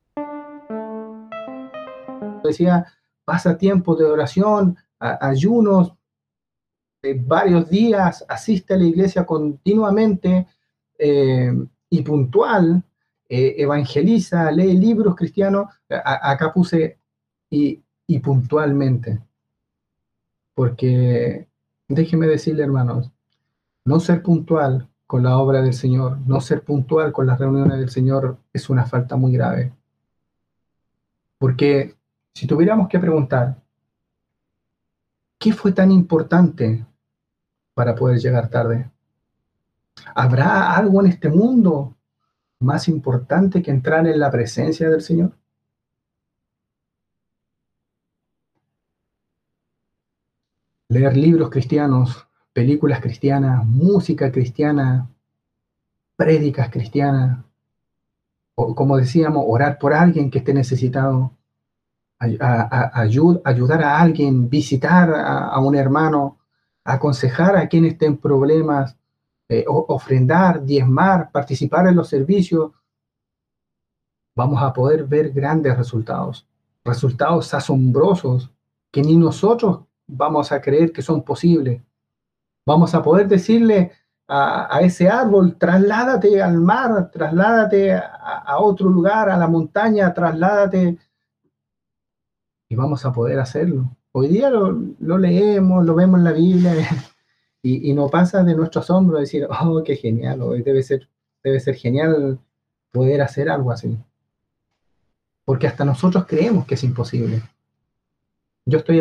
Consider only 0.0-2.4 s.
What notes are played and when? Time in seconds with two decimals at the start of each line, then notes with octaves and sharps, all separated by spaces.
0.17 D4
0.70 A3
1.32 E5
1.48 C4
1.74 D#5
1.87 C5
2.09 C4
2.22 G#3